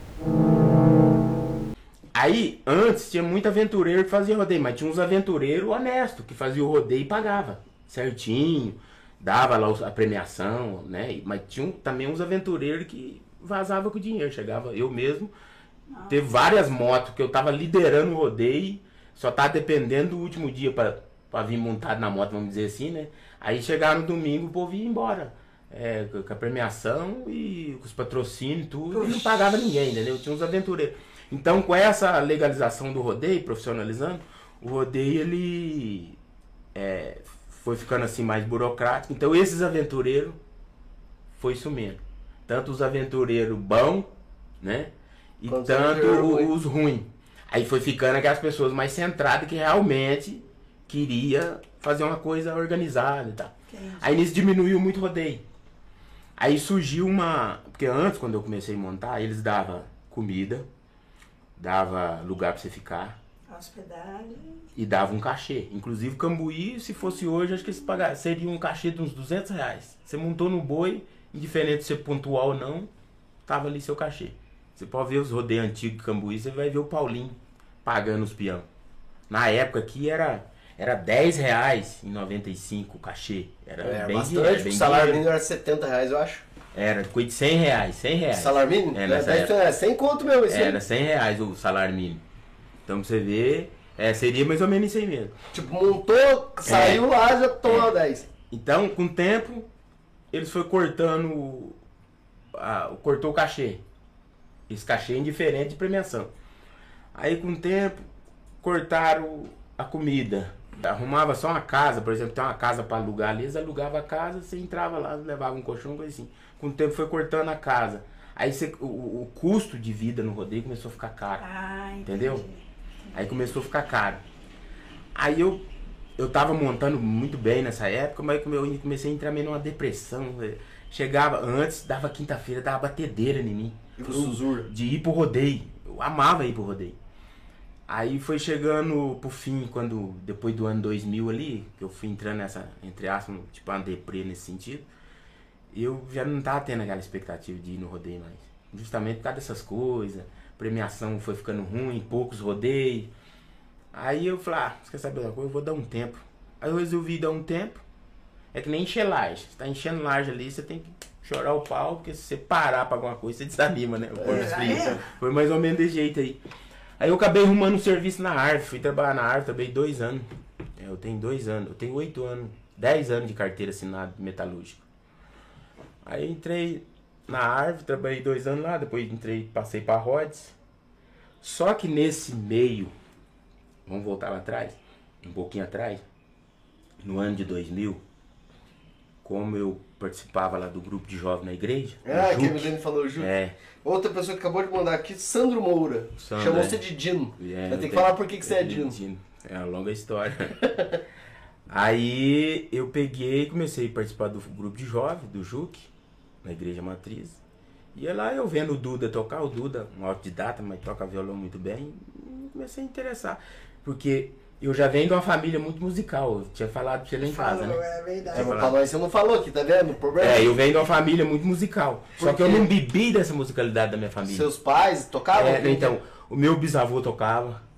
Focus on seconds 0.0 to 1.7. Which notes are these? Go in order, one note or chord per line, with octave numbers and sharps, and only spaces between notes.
C3 D#3 E3 A3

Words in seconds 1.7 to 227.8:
Aí, antes, tinha muito aventureiro que fazia rodeio, mas tinha uns aventureiros honestos, que fazia o rodeio e pagava certinho, dava lá a premiação, né? Mas tinha um- também uns aventureiros que vazava com o dinheiro. Chegava, eu mesmo, teve várias motos que eu tava liderando o rodeio, só tava dependendo do último dia pra, pra vir montado na moto, vamos dizer assim, né? Aí chegava no domingo, o povo ia embora. É, com a premiação e com os patrocínios tudo, e não pagava ninguém, entendeu? Tinha uns aventureiros. Então, com essa legalização do rodeio, profissionalizando, o rodeio ele é, foi ficando assim mais burocrático. Então, esses aventureiros foi sumindo. Tanto os aventureiros bons, né? E Quanto tanto ruins. os ruins. Aí foi ficando aquelas pessoas mais centradas que realmente queria fazer uma coisa organizada e tal. Aí nisso diminuiu muito o rodeio. Aí surgiu uma. Porque antes, quando eu comecei a montar, eles davam comida, dava lugar pra você ficar Hospedagem. e dava um cachê. Inclusive Cambuí, se fosse hoje, acho que eles pagaram, seria um cachê de uns 200 reais. Você montou no boi, indiferente de ser pontual ou não, tava ali seu cachê. Você pode ver os rodeios antigos de Cambuí, você vai ver o Paulinho pagando os peão. Na época aqui era, era 10 reais em 95 o cachê. Era É, bem bastante, dinheiro, o bem salário dinheiro. mínimo era 70 reais, eu acho. Era coisa de 100 reais, 100 reais. Salário mínimo? É, É, nessa 10, é 100 conto mesmo, esse Era 100 reais o salário mínimo. Então pra você ver, é, seria mais ou menos isso aí mesmo. Tipo, montou, saiu lá, já tomou 10. Então, com o tempo, eles foi cortando. o- a- o- cortou o cachê. Esse cachê é indiferente de premiação. Aí, com o tempo, cortaram a comida. Arrumava só uma casa, por exemplo, tem uma casa para alugar ali, eles alugavam a casa, você entrava lá, levava um colchão, coisa assim. Com o tempo foi cortando a casa. Aí você- o, o- custo de vida no rodeio começou a ficar caro. Ah, entendi. Entendeu? Aí começou a ficar caro. Aí eu eu tava montando muito bem nessa época, mas eu comecei a entrar meio numa depressão. velho. Chegava antes, dava quinta-feira, dava batedeira em mim. De ir pro rodeio. Eu amava ir pro rodeio. Aí foi chegando pro fim, quando depois do ano 2000 ali, que eu fui entrando nessa, entre aspas, tipo uma deprê nesse sentido, eu já não tava tendo aquela expectativa de ir no rodeio mais. Justamente por causa dessas coisas, premiação foi ficando ruim, poucos rodeios. Aí eu falei, ah, você quer saber uma coisa? Eu vou dar um tempo. Aí eu resolvi dar um tempo. É que nem encher laje. Você tá enchendo laje ali, você tem que chorar o pau, porque se você parar pra alguma coisa, você desanima, né? Esfria. Foi mais ou menos desse jeito aí. Aí eu acabei arrumando um serviço na árvore, fui trabalhar na árvore, trabalhei dois anos. É, Eu tenho dois anos, eu tenho oito anos, dez anos de carteira assinada metalúrgico. Aí entrei na árvore, trabalhei dois anos lá, depois entrei, passei pra Rhodes. Só que nesse meio, vamos voltar lá atrás, um pouquinho atrás, no ano de 2000, como eu participava lá do grupo de jovens na igreja, Ah, o que Milene falou, Ju. é, Outra pessoa que acabou de mandar aqui, Sandro Moura. Sandro, Chamou é. você de Dino. É, Vai ter tem- que falar por que, que você é Dino. É uma longa história. Aí eu peguei e comecei a participar do grupo de jovens, do JUC, na igreja matriz. E lá eu vendo o Duda tocar, o Duda, um autodidata, mas toca violão muito bem, comecei a interessar. Porque eu já venho de uma família muito musical, eu tinha falado pra você lá em casa, Falou, né? é É, verdade. mas pra nós você não falou aqui, tá vendo? O problema É, eu venho de uma família muito musical. Por Só que eu não bebi dessa musicalidade da minha família. Seus pais tocavam? É, então, o meu bisavô tocava,